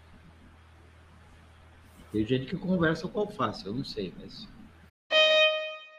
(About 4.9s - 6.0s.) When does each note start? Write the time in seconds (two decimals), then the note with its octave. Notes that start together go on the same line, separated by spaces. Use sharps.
5.13 D#5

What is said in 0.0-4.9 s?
Tem gente que conversa com alface, eu não sei, mas